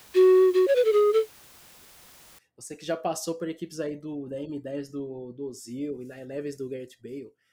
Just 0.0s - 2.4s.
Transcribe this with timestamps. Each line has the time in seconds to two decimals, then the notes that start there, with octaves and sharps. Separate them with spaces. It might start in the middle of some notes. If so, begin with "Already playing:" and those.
0.15 F#4
0.54 F#4
0.68 C#5
0.75 B4
0.85 A4
0.93 G#4
1.13 A4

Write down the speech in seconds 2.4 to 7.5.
Você que já passou por equipes aí do, da M10 do, do Ozil e na Elevens do Garrett Bale,